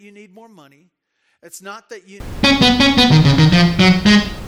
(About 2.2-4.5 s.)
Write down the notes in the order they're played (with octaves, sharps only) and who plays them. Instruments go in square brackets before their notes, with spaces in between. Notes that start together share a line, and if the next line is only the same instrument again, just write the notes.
[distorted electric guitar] C#4
B3
C#4
B3
D#3
C#3
D#3
F3
F#3
G#3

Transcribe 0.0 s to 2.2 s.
you need more money. It's not that you